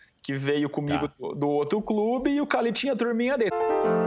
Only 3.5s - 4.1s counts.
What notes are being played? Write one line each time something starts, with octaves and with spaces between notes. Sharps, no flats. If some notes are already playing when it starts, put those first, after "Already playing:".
Already playing: F4 A4
A4
D#4 G4
F3 A3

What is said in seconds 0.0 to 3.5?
que veio comigo Tá. do, do outro clube, e o Cali tinha a turminha dele.